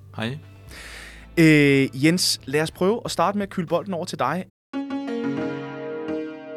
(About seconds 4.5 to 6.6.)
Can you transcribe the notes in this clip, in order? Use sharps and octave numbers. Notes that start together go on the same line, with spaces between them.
C#4
C#4
A#3
C#3
D#3
C#3
D#3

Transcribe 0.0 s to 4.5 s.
Hej. Øh, Jens, lad os prøve at starte med at kylde bolden over til dig.